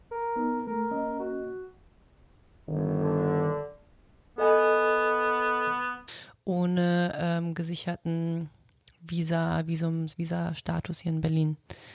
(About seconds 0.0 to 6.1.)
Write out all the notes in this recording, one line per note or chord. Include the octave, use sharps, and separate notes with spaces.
A#4
B3 D#4
A3 A#4
A#3 C#4 D#5
F#4
G1 D#3
D3
B3 A4 D#5 G#5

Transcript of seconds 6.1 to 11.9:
ohne ähm, gesicherten Visa, Visums, Visa-Status hier in Berlin?